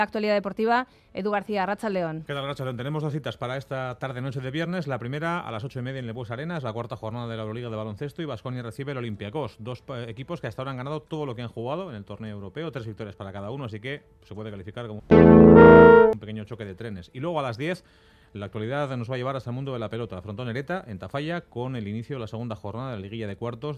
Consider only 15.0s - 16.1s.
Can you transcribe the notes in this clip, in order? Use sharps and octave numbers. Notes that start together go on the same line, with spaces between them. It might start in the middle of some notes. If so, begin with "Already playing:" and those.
E2 A3
A#4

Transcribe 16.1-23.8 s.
un pequeño choque de trenes. Y luego a las 10 la actualidad nos va a llevar hasta el mundo de la pelota. Frontón Ereta en Tafalla con el inicio de la segunda jornada de la liguilla de cuartos